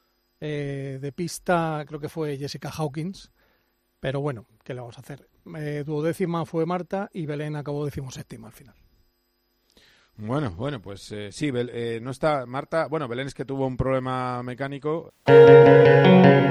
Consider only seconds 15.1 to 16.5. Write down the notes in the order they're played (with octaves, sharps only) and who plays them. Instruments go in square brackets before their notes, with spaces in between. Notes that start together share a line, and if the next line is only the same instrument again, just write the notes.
[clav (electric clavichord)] C#3 [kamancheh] A#4
[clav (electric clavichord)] C#3
[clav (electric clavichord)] C#3 [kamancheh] B4
[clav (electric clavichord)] C#3
F#3
C#3